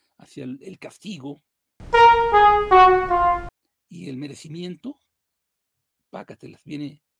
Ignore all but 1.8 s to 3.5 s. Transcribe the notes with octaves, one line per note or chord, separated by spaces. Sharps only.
A#4
G#4
F#4
F4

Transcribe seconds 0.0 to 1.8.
hacia el, castigo